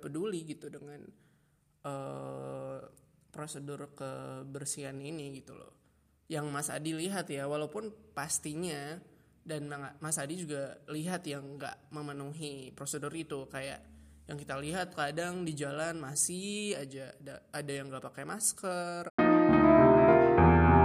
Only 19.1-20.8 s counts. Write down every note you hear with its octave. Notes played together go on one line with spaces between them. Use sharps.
F3 D#4
D2 D#4
E4
C3
E4
D#3 F4
E2
C3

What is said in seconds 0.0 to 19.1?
peduli gitu dengan uh, prosedur kebersihan ini gitu loh. Yang Mas Adi lihat ya walaupun pastinya dan Mas Adi juga lihat yang nggak memenuhi prosedur itu. Kayak yang kita lihat kadang di jalan masih aja ada, ada yang nggak pakai masker